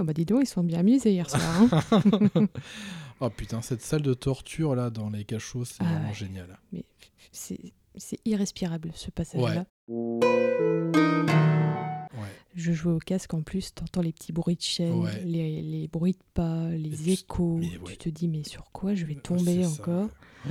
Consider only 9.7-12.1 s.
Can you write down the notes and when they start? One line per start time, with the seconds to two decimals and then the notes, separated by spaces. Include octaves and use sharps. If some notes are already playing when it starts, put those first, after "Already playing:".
9.89 A#2
10.22 B4 C5
10.59 E3 A4
10.94 D4 D#4 A#4
11.28 A#2 D#3 F#3 A3
11.75 F#5